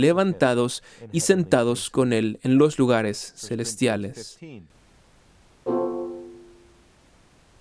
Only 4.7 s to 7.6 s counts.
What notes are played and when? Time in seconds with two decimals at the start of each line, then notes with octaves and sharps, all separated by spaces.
5.66 B3 C4 F4 F#4 A4 C5